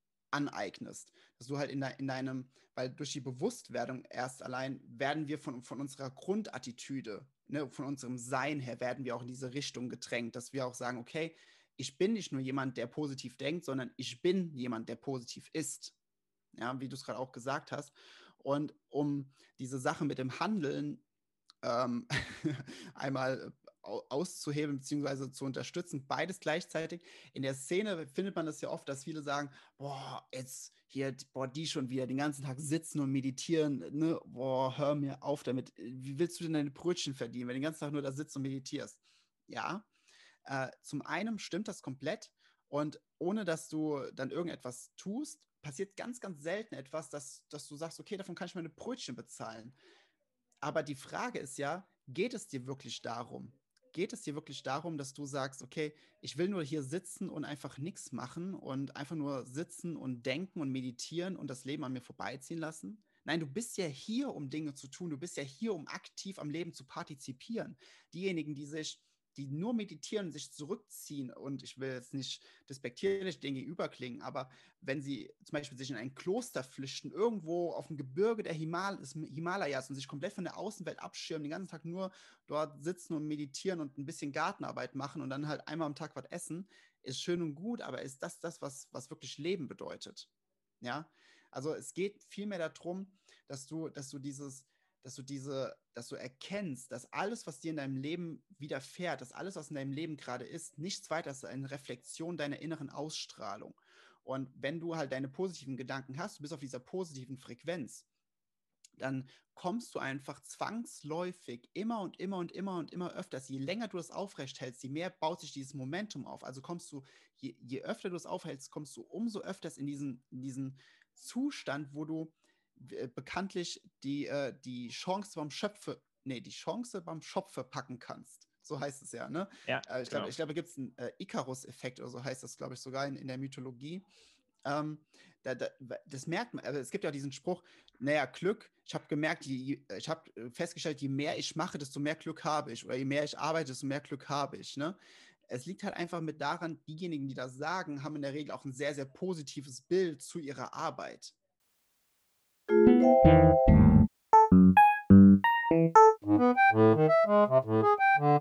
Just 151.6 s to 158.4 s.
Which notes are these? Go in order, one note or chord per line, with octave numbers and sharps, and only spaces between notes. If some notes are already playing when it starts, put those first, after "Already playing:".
A3 F4 G#4
B3 E4
C5 E5 G5
E2 D#3 E3
G1 D#2 G#2 G3 A3
A4
F#2
G#5
G2
A#5
E3
A4
G#2
B3
G5
A2
D#3
E5
G#3
C3
A2
G#4
G5
D3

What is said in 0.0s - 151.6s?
aneignest. Dass du halt in, de, in deinem, weil durch die Bewusstwerdung erst allein werden wir von, von unserer Grundattitüde, ne, von unserem Sein her, werden wir auch in diese Richtung gedrängt, dass wir auch sagen, okay, ich bin nicht nur jemand, der positiv denkt, sondern ich bin jemand, der positiv ist. Ja, wie du es gerade auch gesagt hast. Und um diese Sache mit dem Handeln ähm, einmal auszuheben bzw. zu unterstützen, beides gleichzeitig. In der Szene findet man das ja oft, dass viele sagen, boah, jetzt hier, boah, die schon wieder den ganzen Tag sitzen und meditieren, ne, boah, hör mir auf damit. Wie willst du denn deine Brötchen verdienen, wenn du den ganzen Tag nur da sitzt und meditierst? Ja, äh, zum einen stimmt das komplett und ohne dass du dann irgendetwas tust, passiert ganz, ganz selten etwas, dass, dass du sagst, okay, davon kann ich meine Brötchen bezahlen. Aber die Frage ist ja, geht es dir wirklich darum? geht es dir wirklich darum, dass du sagst, okay, ich will nur hier sitzen und einfach nichts machen und einfach nur sitzen und denken und meditieren und das Leben an mir vorbeiziehen lassen? Nein, du bist ja hier, um Dinge zu tun. Du bist ja hier, um aktiv am Leben zu partizipieren. Diejenigen, die sich die nur meditieren, sich zurückziehen und ich will jetzt nicht despektierlich denen gegenüber klingen, aber wenn sie zum Beispiel sich in ein Kloster flüchten, irgendwo auf dem Gebirge der Himal Himalayas und sich komplett von der Außenwelt abschirmen, den ganzen Tag nur dort sitzen und meditieren und ein bisschen Gartenarbeit machen und dann halt einmal am Tag was essen, ist schön und gut, aber ist das das, was, was wirklich Leben bedeutet? Ja, also es geht vielmehr darum, dass du, dass du dieses, dass du diese, dass du erkennst, dass alles, was dir in deinem Leben widerfährt, dass alles, was in deinem Leben gerade ist, nichts weiter ist als eine Reflexion deiner inneren Ausstrahlung. Und wenn du halt deine positiven Gedanken hast, du bist auf dieser positiven Frequenz, dann kommst du einfach zwangsläufig immer und immer und immer und immer öfters. Je länger du das aufrecht hältst, je mehr baut sich dieses Momentum auf. Also kommst du, je, je öfter du es aufhältst, kommst du umso öfters in diesen, in diesen Zustand, wo du bekanntlich die, äh, die Chance beim Schöpfe, nee, die Chance beim Schopfe packen kannst. So heißt es ja, ne? Ja, äh, ich glaube, genau. glaub, da gibt es einen äh, Icarus-Effekt oder so heißt das, glaube ich, sogar in, in der Mythologie. Ähm, da, da, das merkt man, also es gibt ja diesen Spruch, naja, Glück, ich habe gemerkt, je, ich habe festgestellt, je mehr ich mache, desto mehr Glück habe ich. Oder je mehr ich arbeite, desto mehr Glück habe ich. Ne? Es liegt halt einfach mit daran, diejenigen, die das sagen, haben in der Regel auch ein sehr, sehr positives Bild zu ihrer Arbeit.